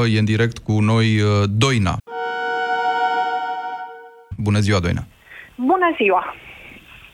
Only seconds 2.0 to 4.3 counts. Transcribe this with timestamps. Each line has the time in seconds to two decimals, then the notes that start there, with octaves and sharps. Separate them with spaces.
2.12 A#4 F#5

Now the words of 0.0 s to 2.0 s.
E în direct cu noi uh, Doina.